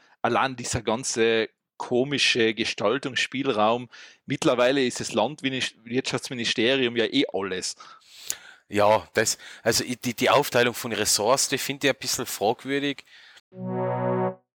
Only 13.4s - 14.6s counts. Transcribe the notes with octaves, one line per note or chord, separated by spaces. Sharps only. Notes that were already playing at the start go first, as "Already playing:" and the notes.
B2 F#3